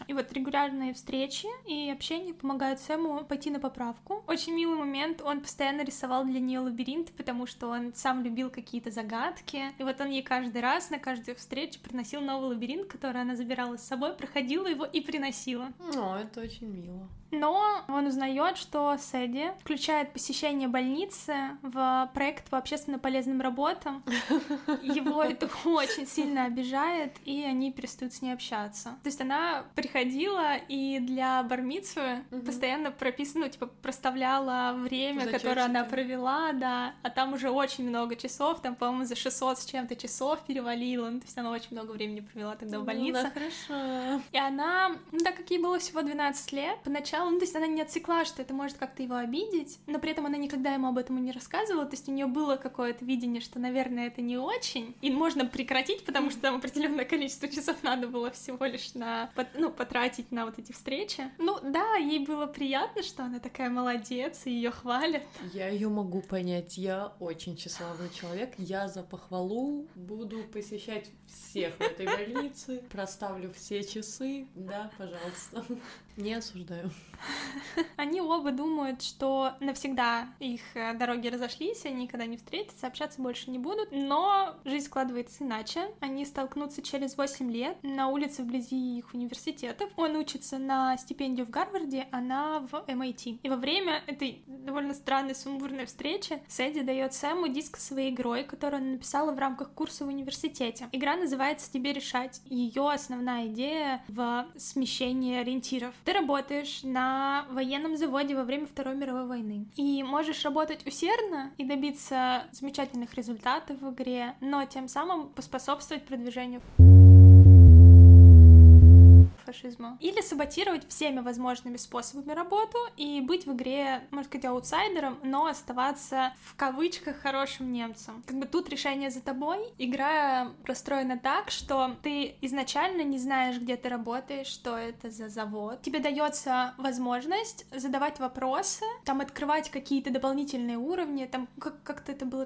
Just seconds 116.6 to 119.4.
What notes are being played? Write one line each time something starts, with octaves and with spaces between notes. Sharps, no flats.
F2
F#2
F#2
F2
E2
F2
E2
E2
F2